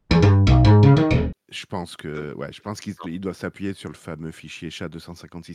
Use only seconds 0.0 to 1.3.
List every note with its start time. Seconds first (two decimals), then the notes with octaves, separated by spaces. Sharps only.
0.11 E2
0.22 G2
0.47 B1
0.65 G#2
0.83 C#3
0.97 D#3
1.11 D#1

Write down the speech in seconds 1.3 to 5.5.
Je pense que, ouais, je pense qu'il il doit s'appuyer sur le fameux fichier SHA-256